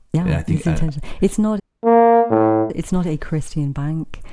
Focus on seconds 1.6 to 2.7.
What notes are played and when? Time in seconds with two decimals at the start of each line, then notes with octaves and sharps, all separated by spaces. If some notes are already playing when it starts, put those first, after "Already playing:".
1.84 A#3
2.30 A2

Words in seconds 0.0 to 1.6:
Yeah, and I think it's intentional. it's not.